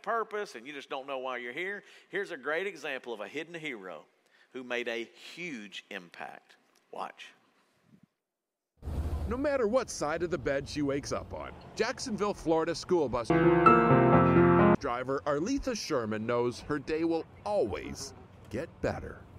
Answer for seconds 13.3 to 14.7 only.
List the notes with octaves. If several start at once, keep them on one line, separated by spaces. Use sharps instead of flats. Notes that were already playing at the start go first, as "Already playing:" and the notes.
Already playing: C#2 E3
F3
A#3 E6
C3
F2
F3
G#3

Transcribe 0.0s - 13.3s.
purpose and you just don't know why you're here, here's a great example of a hidden hero who made a huge impact. Watch. No matter what side of the bed she wakes up on, Jacksonville, Florida school bus